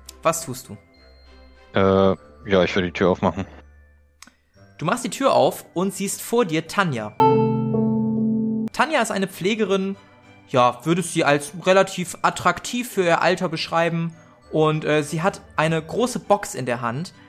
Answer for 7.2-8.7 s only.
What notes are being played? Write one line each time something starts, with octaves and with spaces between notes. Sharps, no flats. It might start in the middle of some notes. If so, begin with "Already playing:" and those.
Already playing: C3 D#3 A4
A3
A3
A3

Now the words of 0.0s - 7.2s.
Was tust du? Äh, ja, ich würde die Tür aufmachen. Du machst die Tür auf und siehst vor dir Tanja.